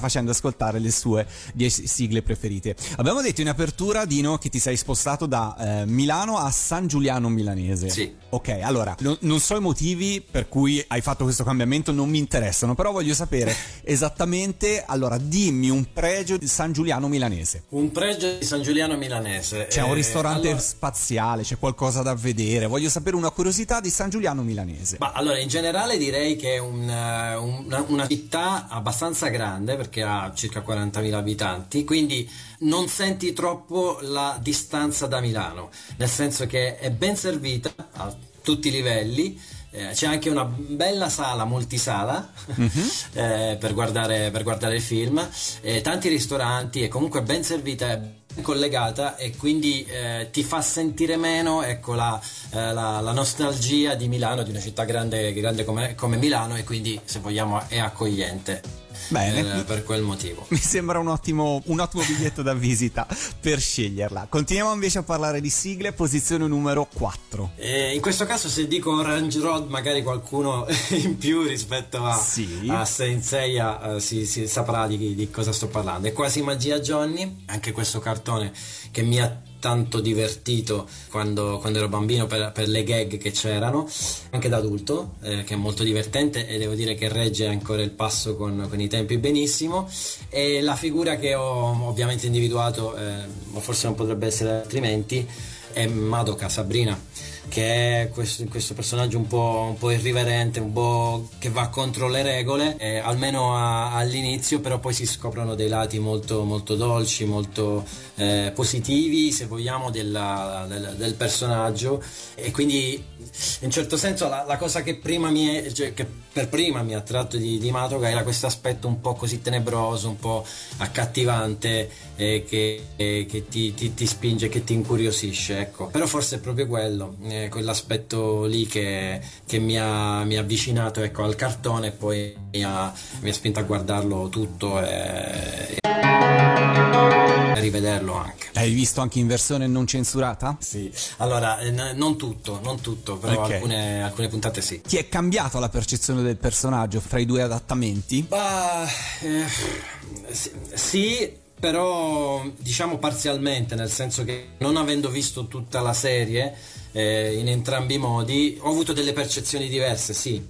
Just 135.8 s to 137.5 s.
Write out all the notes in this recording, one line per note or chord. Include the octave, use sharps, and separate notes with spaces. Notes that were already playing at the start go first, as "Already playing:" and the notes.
G#3
C#3
B3
C#3
G#3
C#3
B3
C#3
B3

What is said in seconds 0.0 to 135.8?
facendo ascoltare le sue 10 sigle preferite. Abbiamo detto in apertura, Dino, che ti sei spostato da eh, Milano a San Giuliano Milanese. Sì. Ok, allora, no- non so i motivi per cui hai fatto questo cambiamento, non mi interessano, però voglio sapere esattamente, allora, dimmi un pregio di San Giuliano Milanese. Un pregio di San Giuliano Milanese. C'è un Eh, ristorante allora- spaziale, c'è qualcosa da vedere. Voglio sapere una curiosità di San Giuliano Milanese. Ma allora, in generale direi che è un, eh, una, una città abbastanza grande perché ha circa 40.000 abitanti, quindi non senti troppo la distanza da Milano, nel senso che è ben servita a tutti i livelli. eh, c'è anche una bella sala multisala eh, per, guardare, per guardare il film, eh, tanti ristoranti e comunque ben servita collegata e quindi eh, ti fa sentire meno ecco, la, eh, la- la nostalgia di Milano, di una città grande, grande come, come Milano e quindi se vogliamo è accogliente Bene. eh, per quel motivo. Mi sembra un ottimo, un ottimo biglietto da visita per sceglierla. Continuiamo invece a parlare di sigle, posizione numero 4. Eh, in questo caso se dico Orange Road magari qualcuno in più rispetto a, Sì. a Saint Seiya eh, si, si saprà di, di cosa sto parlando. È quasi magia Johnny, anche questo cartone che mi ha tanto divertito quando, quando ero bambino per, per le gag che c'erano, anche da adulto, eh, che è molto divertente e devo dire che regge ancora il passo con, con i tempi benissimo. E la figura che ho ovviamente individuato, eh, ma forse non potrebbe essere altrimenti, è Madoka Sabrina che è questo, questo personaggio un po', un po' irriverente, un po' che va contro le regole, eh, almeno a- all'inizio, però poi si scoprono dei lati molto, molto dolci, molto eh, positivi, se vogliamo, della- del, del personaggio. E quindi in certo senso la, la cosa che prima mi è, cioè, che per prima mi ha attratto di, di Matoga era questo aspetto un po' così tenebroso, un po' accattivante eh, che, eh, che ti, ti- ti spinge, che ti incuriosisce, ecco. Però forse è proprio quello, eh, quell'aspetto lì che, che mi, ha, mi ha avvicinato ecco, al cartone e poi mi ha, mi ha spinto a guardarlo tutto e, e